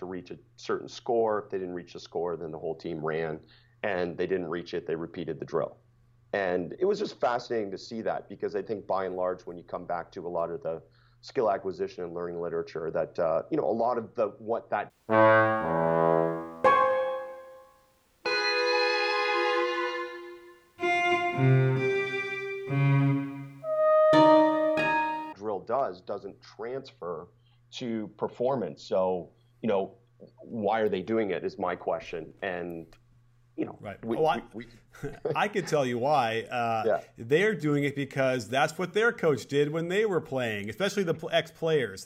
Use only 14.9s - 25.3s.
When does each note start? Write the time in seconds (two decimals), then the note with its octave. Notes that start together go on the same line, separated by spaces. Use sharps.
15.09 A2
15.61 E2
16.64 C5 G#5 C#6
18.26 F4 G#4 B4 G#5
20.81 F4
21.35 C3
21.79 G4
22.69 C#3
23.65 D#5
24.13 D#4 D5
24.77 G#5 A#5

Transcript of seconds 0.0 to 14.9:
to reach a certain score. If they didn't reach the score, then the whole team ran, and they didn't reach it. They repeated the drill, And it was just fascinating to see that because I think by and large, when you come back to a lot of the skill acquisition and learning literature, that uh, you know a lot of the what that